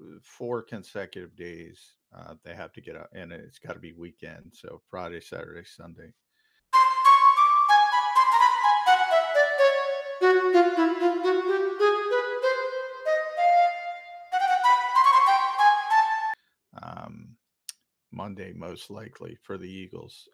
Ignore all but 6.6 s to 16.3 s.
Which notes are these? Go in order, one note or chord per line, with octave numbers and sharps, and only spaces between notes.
C6
C#6
D6
G#5
B5
C6
A#5
B5
G#5
F#5
E5
D5
C#5
F#4
F4
E4
F4
F#4
G4
G#4
B4
C5
D#5
F5
F#5
G5
F#5
B5
C6
C#6
C6
G5
G#5
A5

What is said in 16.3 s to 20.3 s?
um, Monday, most likely for the Eagles.